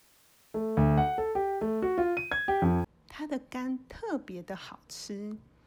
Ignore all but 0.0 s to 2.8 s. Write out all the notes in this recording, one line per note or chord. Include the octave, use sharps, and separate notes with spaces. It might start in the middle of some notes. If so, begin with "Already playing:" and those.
A3
D2
F#5
A4
G4
A3
F#4
F4
D#7
G#6
G4
F2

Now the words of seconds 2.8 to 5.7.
它的肝特别的好吃。